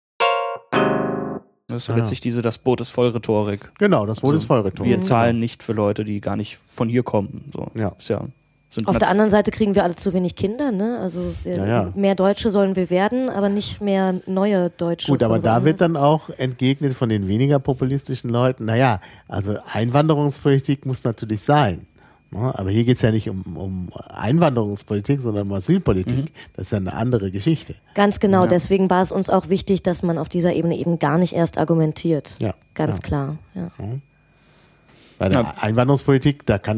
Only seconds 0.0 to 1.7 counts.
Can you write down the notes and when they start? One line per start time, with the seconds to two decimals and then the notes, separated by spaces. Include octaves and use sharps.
0.20 A#4 C5 C#5 F5
0.73 D#2 C3 F#3 G#3 D#5